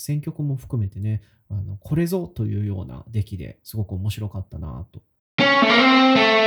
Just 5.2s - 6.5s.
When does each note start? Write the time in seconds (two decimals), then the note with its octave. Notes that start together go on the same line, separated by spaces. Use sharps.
5.40 C#4
5.62 A3
5.69 A#3
5.78 C4
6.16 A3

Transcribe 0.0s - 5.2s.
選曲も含めてね、あの、これぞというような出来ですごく面白かったなと